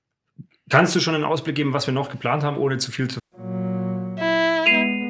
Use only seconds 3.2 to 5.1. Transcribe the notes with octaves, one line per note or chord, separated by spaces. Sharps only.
A#2 F#3
E4
G#3 B3 C7 D#7 F7